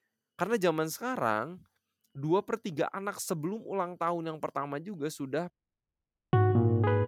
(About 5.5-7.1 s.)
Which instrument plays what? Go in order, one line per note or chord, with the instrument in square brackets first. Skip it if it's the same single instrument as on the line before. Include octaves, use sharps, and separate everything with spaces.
[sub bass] G#2 [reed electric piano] F#4
[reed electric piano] A#2
G#4 B4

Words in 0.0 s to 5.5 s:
Karena zaman sekarang 2 per 3 anak sebelum ulang tahun yang pertama juga sudah